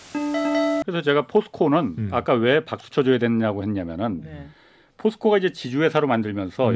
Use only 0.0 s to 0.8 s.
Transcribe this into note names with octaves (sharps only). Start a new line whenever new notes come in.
D4
E5
D4
E5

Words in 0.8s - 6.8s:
그래서 제가 포스코는 음. 아까 왜 박수 쳐줘야 됐냐고 했냐면은 네. 포스코가 이제 지주회사로 만들면서 음.